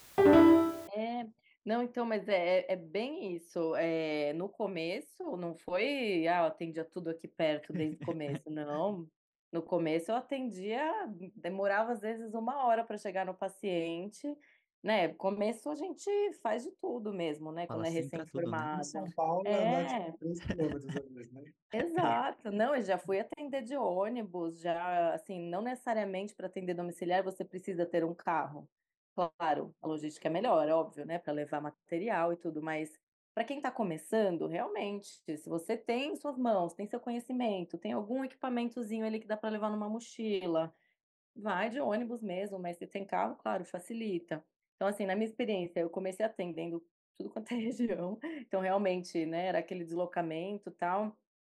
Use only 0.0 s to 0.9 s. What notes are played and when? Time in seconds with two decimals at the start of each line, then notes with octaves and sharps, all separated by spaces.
0.18 G4
0.25 D4
0.33 E4